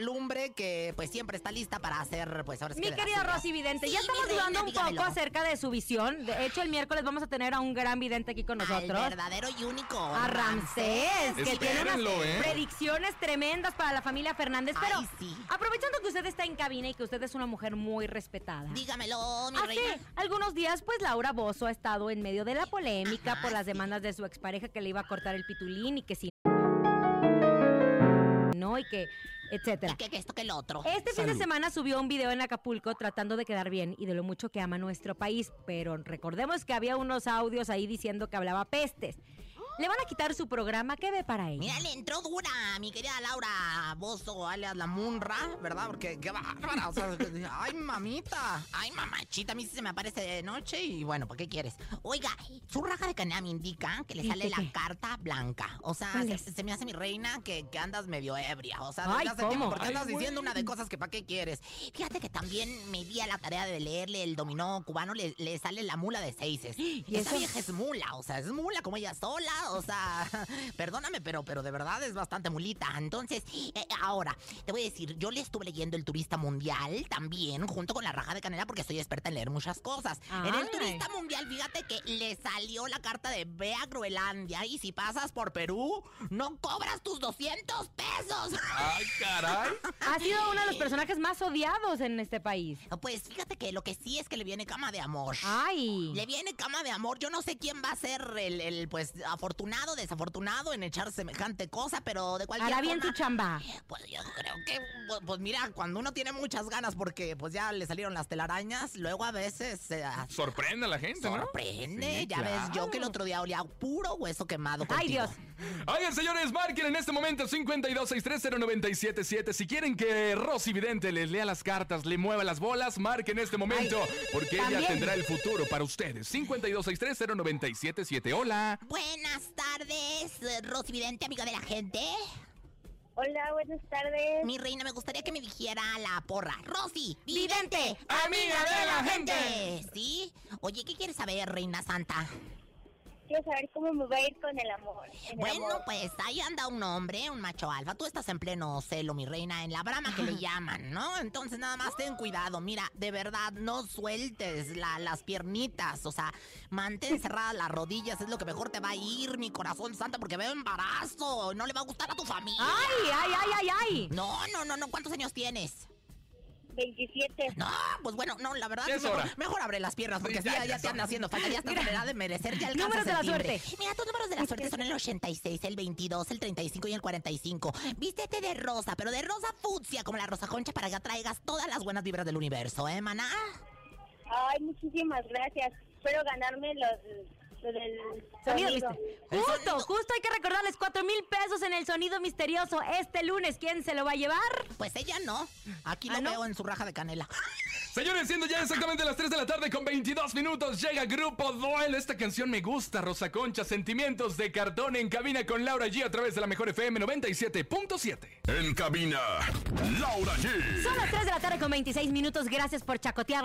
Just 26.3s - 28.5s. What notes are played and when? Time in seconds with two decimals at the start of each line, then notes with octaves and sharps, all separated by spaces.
26.45 D#3 F#3 A3 G#4 G#5
26.64 F#4 F#5
26.84 G#4 G#5
27.03 F#4 F#5
27.22 D#3 A3 E4 E5
27.41 D#4 D#5
27.61 C#4 C#5
27.80 C5
28.00 C3 F#3 A3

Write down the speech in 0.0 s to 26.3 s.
lumbre, que pues siempre está lista para hacer, pues ahora sí Mi que suya. Rosy Vidente, ya estamos reina, dudando un dígamelo. poco acerca de su visión. De hecho, el miércoles vamos a tener a un gran vidente aquí con Al nosotros. verdadero y único. A Ramsés, que tiene unas ¿eh? predicciones tremendas para la familia Fernández. Pero Ay, sí. aprovechando que usted está en cabina y que usted es una mujer muy respetada. Dígamelo, mi Hace reina. algunos días, pues Laura Bozo ha estado en medio de la polémica Ajá, por las demandas de su expareja que le iba a cortar el pitulín y que si